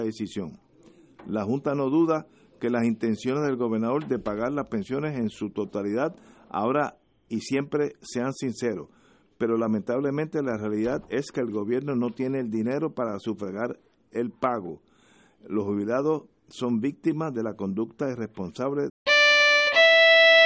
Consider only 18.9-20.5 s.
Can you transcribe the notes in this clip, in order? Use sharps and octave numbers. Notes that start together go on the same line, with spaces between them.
D5
E5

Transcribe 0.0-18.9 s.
decisión. La Junta no duda que las intenciones del gobernador de pagar las pensiones en su totalidad ahora y siempre sean sinceros. Pero lamentablemente la realidad es que el gobierno no tiene el dinero para sufragar el pago. Los jubilados son víctimas de la conducta irresponsable